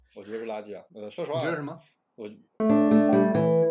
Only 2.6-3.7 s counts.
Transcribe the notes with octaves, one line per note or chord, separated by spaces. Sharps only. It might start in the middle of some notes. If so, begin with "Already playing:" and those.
Already playing: A3
D4
A3
G3
E3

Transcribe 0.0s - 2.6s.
我觉得是垃圾啊。呃，说实话，你觉得什么？我